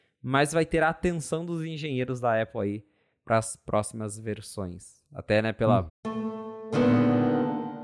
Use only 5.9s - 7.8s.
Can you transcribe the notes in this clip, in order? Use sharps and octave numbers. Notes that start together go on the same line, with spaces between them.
A3
A#2 D3 D#3 G#3 B3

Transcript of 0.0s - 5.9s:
mais vai ter a atenção dos engenheiros da Apple aí para as próximas versões. Até né, pela, hum.